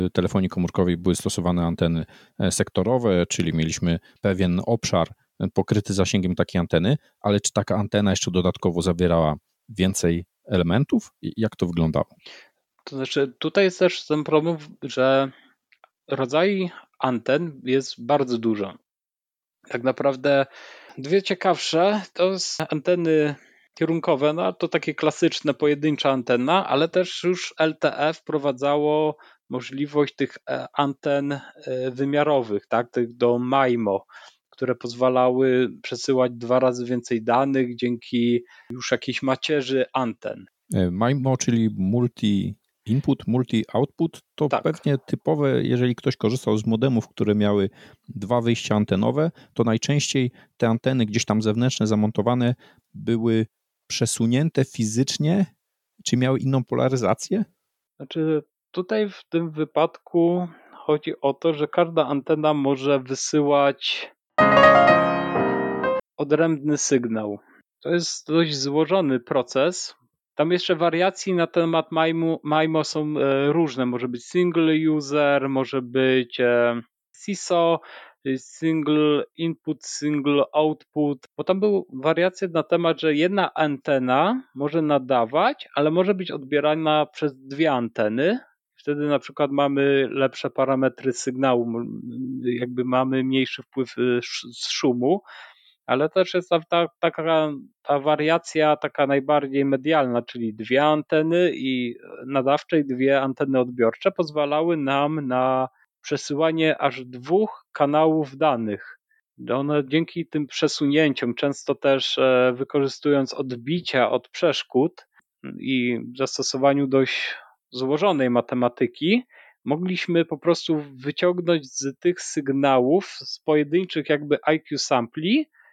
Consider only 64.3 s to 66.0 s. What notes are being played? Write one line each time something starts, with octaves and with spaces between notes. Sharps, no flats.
F2 C#3 G#3 D#5
D#5
C#5
D#5
F5
C#2 C#3 F3 D#5
C2 C3 G3 A#3 D#4
C5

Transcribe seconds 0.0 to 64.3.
telefonii komórkowej były stosowane anteny e, sektorowe, czyli mieliśmy pewien obszar e, pokryty zasięgiem takiej anteny, ale czy taka antena jeszcze dodatkowo zawierała więcej elementów? Jak to wyglądało? To znaczy, tutaj jest też ten problem, że rodzajów anten jest bardzo dużo. Tak naprawdę Dwie ciekawsze to są anteny kierunkowe, no to takie klasyczne, pojedyncza antena, ale też już LTE wprowadzało możliwość tych e, anten e, wymiarowych, tak, tych do MIMO, które pozwalały przesyłać dwa razy więcej danych dzięki już jakiejś macierzy anten. E, MIMO, czyli multi Input, multi-output to tak. pewnie typowe, jeżeli ktoś korzystał z modemów, które miały dwa wyjścia antenowe, to najczęściej te anteny gdzieś tam zewnętrzne zamontowane były przesunięte fizycznie, czy miały inną polaryzację? Znaczy, tutaj w tym wypadku chodzi o to, że każda antena może wysyłać